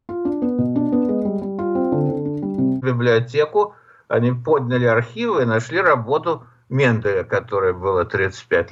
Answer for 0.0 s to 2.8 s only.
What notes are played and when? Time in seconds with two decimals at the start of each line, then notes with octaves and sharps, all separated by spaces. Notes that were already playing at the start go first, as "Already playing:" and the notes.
0.09 F4
0.25 D4
0.42 B3
0.58 B2
0.76 D4
0.92 B3
1.09 G#3
1.25 G3
1.42 G3
1.59 F4
1.75 C4
1.92 D3
2.09 D3
2.25 D4
2.42 G3
2.58 C3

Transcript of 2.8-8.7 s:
библиотеку, они подняли архивы и нашли работу Менделя, которой было 35